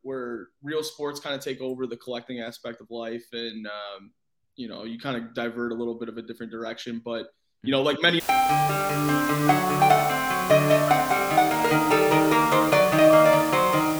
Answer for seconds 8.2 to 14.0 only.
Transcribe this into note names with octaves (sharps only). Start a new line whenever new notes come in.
C4 G5
D3
G3
D3
C4
D3
F#3 F#5
D3
G5
A3 F#5
C4
F#3
D3 D#5
A3 D#5
C4 F#5
G3 F#5
D#3
F#5
A#3
A#4
D#3
G3 A4
D#3 A#4
A#3 A#4
D#3 C5
F#3 D5
D#3
D#5
A#3
D5
D#3
F#3 C5
D#3